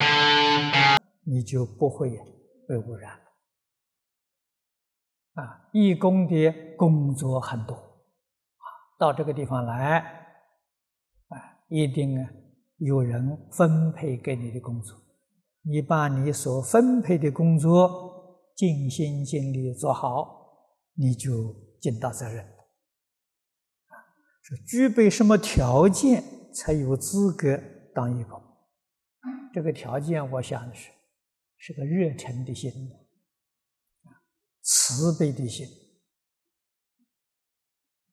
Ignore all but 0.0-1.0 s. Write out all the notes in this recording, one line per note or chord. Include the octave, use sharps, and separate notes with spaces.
D3
C#3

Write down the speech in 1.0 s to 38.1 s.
你就不会被污染。啊，义工的工作很多，啊，到这个地方来，啊，一定啊有人分配给你的工作，你把你所分配的工作尽心尽力做好。你就尽到责任啊！说具备什么条件才有资格当义工？这个条件，我想的是，是个热忱的心啊，慈悲的心。